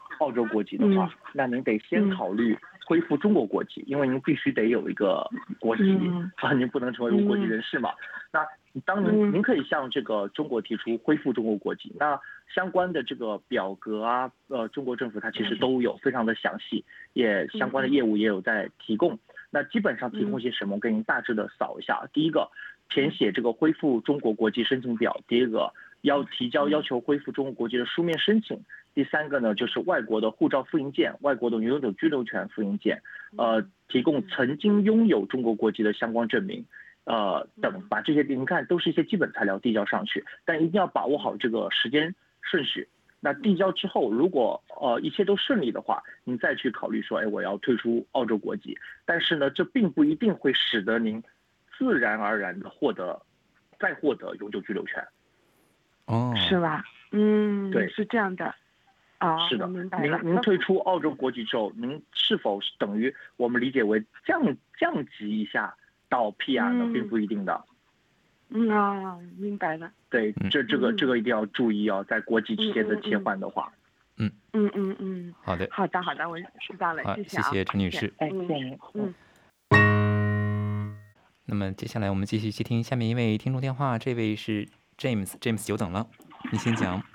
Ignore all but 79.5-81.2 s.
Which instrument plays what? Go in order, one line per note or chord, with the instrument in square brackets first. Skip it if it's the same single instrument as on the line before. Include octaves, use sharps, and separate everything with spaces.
[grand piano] G#2 C#6 A#6 E7